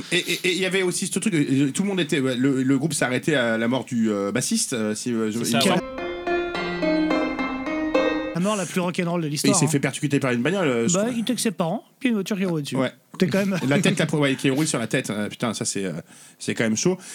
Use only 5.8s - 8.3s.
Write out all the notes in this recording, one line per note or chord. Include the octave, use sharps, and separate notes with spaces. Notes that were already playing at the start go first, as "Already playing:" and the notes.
Already playing: C4
F4
F4
F3 G4
D#4
C4 C5
C4
D#4
D#4 C5